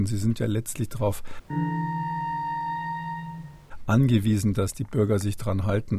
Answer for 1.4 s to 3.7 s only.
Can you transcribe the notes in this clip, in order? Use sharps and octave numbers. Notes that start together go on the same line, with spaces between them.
D3 E3 A#5